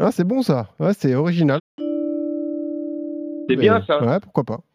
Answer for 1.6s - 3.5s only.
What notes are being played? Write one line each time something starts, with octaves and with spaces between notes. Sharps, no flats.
D4 E4 D5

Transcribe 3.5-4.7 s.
C'est bien, ça. Ouais, pourquoi pas.